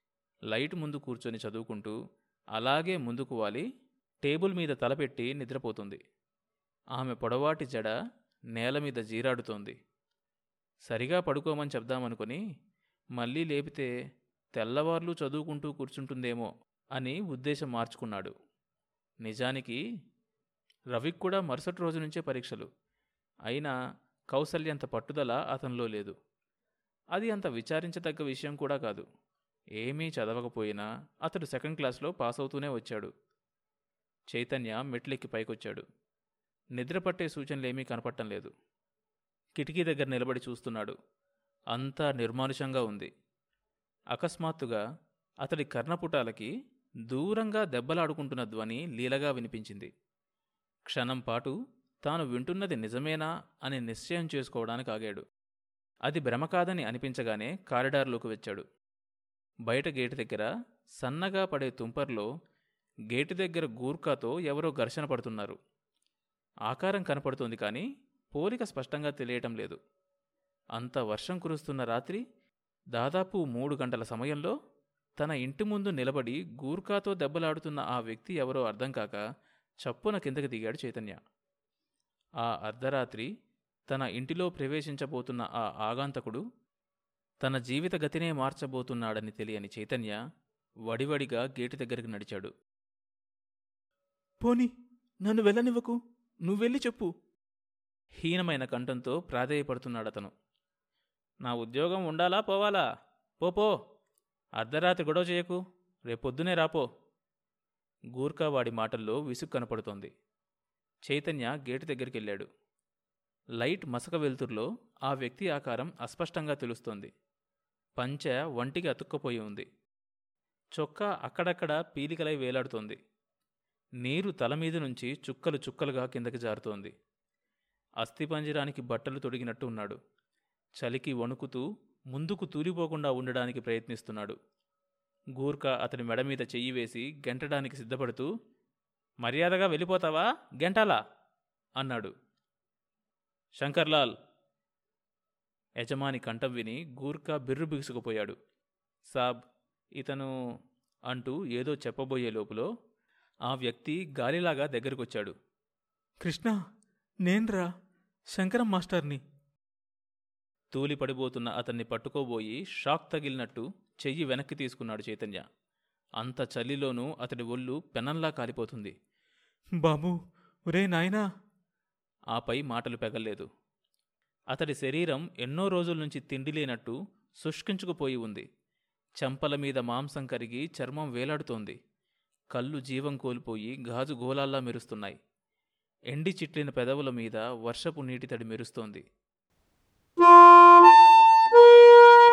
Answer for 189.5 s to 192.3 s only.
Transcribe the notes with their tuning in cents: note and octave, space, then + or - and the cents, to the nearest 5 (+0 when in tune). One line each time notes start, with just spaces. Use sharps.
F4 -5
A5 +30
A#4 +35